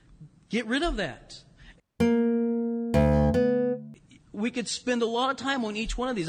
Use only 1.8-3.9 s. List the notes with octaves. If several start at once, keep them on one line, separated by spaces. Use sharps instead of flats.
A#3
D2
B3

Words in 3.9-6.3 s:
We could spend a lot of time on each one of these.